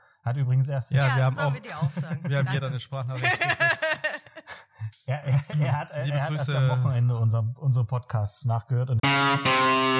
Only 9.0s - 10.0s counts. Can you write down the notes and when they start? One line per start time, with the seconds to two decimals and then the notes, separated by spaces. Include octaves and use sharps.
9.04 C#3
9.46 C3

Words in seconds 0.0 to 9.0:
Hat übrigens erst Ja, wir haben auch- wir dir auch sagen. Wir haben jeder eine Sprachnachricht. gekriegt. Er, er, er hat, Liebe er hat erst am Wochenende unser, unsere Podcasts nachgehört und